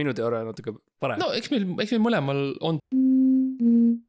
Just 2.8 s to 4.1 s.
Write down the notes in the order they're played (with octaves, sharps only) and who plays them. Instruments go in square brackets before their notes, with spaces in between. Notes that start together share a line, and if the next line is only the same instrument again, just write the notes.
[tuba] C4
A#3